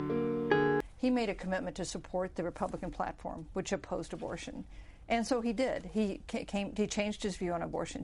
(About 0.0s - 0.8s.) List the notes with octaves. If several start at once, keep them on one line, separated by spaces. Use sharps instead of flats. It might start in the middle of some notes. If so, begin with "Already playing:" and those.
Already playing: D3 F#3
A#3
D3 G#4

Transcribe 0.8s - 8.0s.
he made a commitment to support the republican platform which opposed abortion. And so he did. He ca- came he changed his view on abortion.